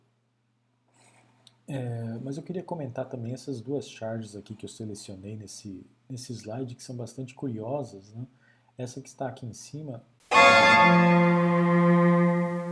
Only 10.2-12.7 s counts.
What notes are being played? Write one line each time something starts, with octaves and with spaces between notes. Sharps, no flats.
C#5 F5 A5 C#6 D#6
F3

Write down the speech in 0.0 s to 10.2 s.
É, mas eu queria comentar também essas duas charges aqui que eu selecionei nesse, nesse slide, que são bastante curiosas. Né? Essa que está aqui em cima,